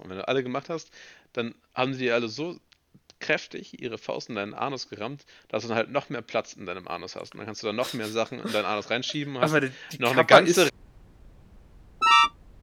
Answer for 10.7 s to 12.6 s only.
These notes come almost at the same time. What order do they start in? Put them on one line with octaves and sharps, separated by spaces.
E6 A#5 D6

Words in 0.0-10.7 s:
Und wenn du alle gemacht hast, dann haben sie dir alle so kräftig ihre Faust in deinen Anus gerammt, dass du dann halt noch mehr Platz in deinem Anus hast. Und dann kannst du dann noch mehr Sachen in deinen Anus reinschieben. Hast die, die noch Kappa eine ganze ist...